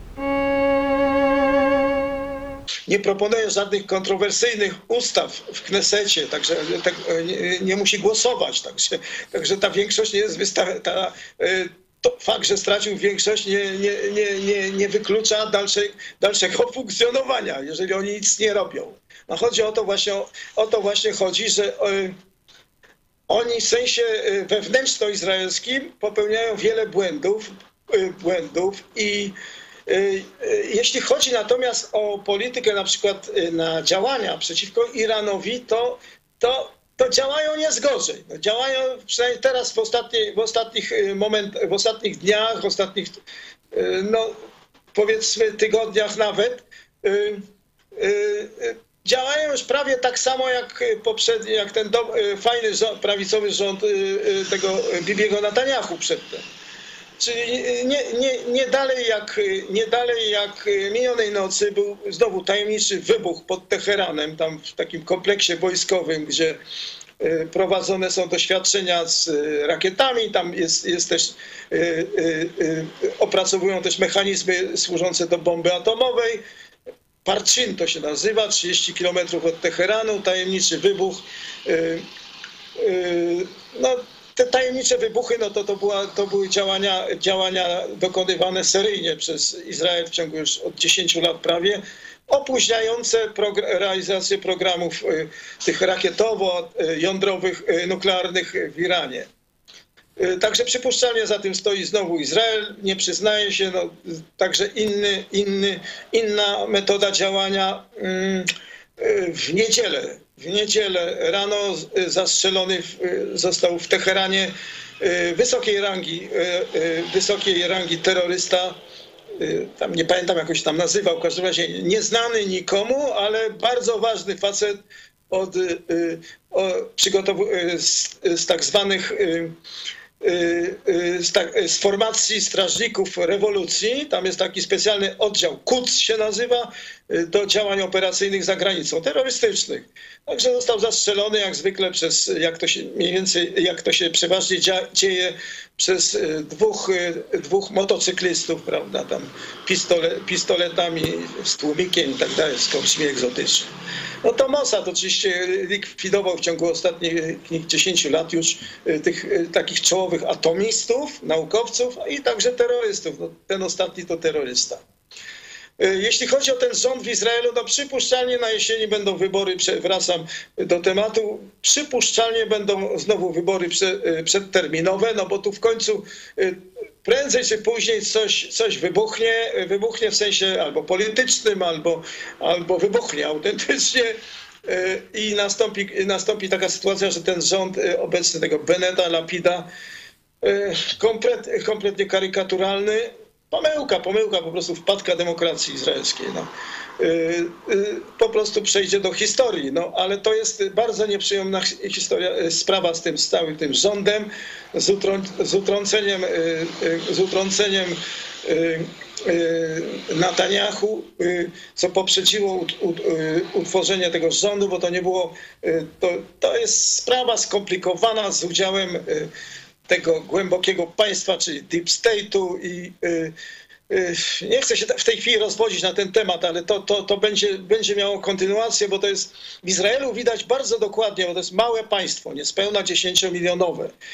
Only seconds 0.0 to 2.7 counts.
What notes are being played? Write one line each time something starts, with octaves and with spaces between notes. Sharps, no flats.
C#4 C#5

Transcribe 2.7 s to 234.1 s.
nie proponuje żadnych kontrowersyjnych ustaw w Knesecie, także tak, nie, nie, musi głosować, także, także ta większość nie jest wystawiona to fakt, że stracił większość nie, nie, nie, nie, nie wyklucza dalszej, dalszego funkcjonowania, jeżeli oni nic nie robią. No chodzi o to właśnie, o to właśnie chodzi, że y, oni w sensie y, wewnętrzno-izraelskim popełniają wiele błędów, y, błędów i jeśli chodzi natomiast o politykę na przykład na działania przeciwko Iranowi, to, to to działają nie gorzej. No, działają przynajmniej teraz w, ostatniej, w ostatnich y, momentach, w ostatnich dniach, w ostatnich y, no, powiedzmy tygodniach nawet. Y, działają już prawie tak samo jak poprzedni, jak ten do, fajny rząd, prawicowy rząd tego Bibiego Netanyahu przedtem. Czyli nie, nie, nie, dalej jak, nie dalej jak minionej nocy był znowu tajemniczy wybuch pod Teheranem, tam w takim kompleksie wojskowym, gdzie e, prowadzone są doświadczenia z e, rakietami, tam jest, jest też, opracowują też mechanizmy służące do bomby atomowej. Parchin to się nazywa, 30 kilometrów od Teheranu, tajemniczy wybuch. No, te tajemnicze wybuchy, no to, to, była, to były działania, działania dokonywane seryjnie przez Izrael w ciągu już od 10 lat prawie, opóźniające realizację programów y, tych rakietowo-jądrowych, y, nuklearnych w Iranie. Y, także przypuszczalnie za tym stoi znowu Izrael, nie przyznaje się, no, także inny, inny, inna metoda działania. Mm, w niedzielę, w niedzielę rano zastrzelony został w Teheranie y, wysokiej rangi, y, y, wysokiej rangi terrorysta, tam nie pamiętam jak się tam nazywał, w każdym razie nieznany nikomu, ale bardzo ważny facet od, z, z tak zwanych z, tak, z, formacji strażników rewolucji. Tam jest taki specjalny oddział, KUC się nazywa, y, do działań operacyjnych za granicą, terrorystycznych. Także został zastrzelony jak zwykle przez, jak to się mniej więcej, jak to się przeważnie dzieje, przez y, dwóch, y, dwóch motocyklistów, prawda, tam pistole, pistoletami z tłumikiem i tak dalej, skądś egzotycznym. No to Mossad oczywiście likwidował w ciągu ostatnich 10 lat już y, tych y, takich czołowych atomistów, naukowców i także terrorystów. No, ten ostatni to terrorysta. Y, Jeśli chodzi o ten rząd w Izraelu, no przypuszczalnie na jesieni będą wybory, wracam do tematu, przypuszczalnie będą znowu wybory y, przedterminowe, no bo tu w końcu y, prędzej czy później coś, coś wybuchnie, wybuchnie w sensie albo politycznym, albo, albo wybuchnie autentycznie i nastąpi, nastąpi taka sytuacja, że ten rząd obecny tego Beneta, Lapida, komplet, kompletnie karykaturalny, Pomyłka, pomyłka, po prostu wpadka demokracji izraelskiej. No. Y, y, po prostu przejdzie do historii, no, ale to jest bardzo nieprzyjemna hi- historia, y, sprawa z tym z całym tym rządem, z, utrą, z utrąceniem, z utrąceniem Netanyahu, co poprzedziło ut, ut, utworzenie tego rządu, bo to nie było, to, to jest sprawa skomplikowana z udziałem tego głębokiego państwa, czyli deep state'u i y, y, nie chcę się w tej chwili rozwodzić na ten temat, ale to, to, to będzie, będzie miało kontynuację, bo to jest w Izraelu widać bardzo dokładnie, bo to jest małe państwo, niespełna 10-milionowe.